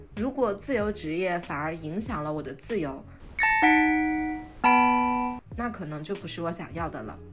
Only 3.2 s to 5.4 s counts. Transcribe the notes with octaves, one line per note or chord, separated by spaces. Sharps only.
A5 A6 A#6 C#7
D#4 F#5 B6 D7
B3 A5 B5 D7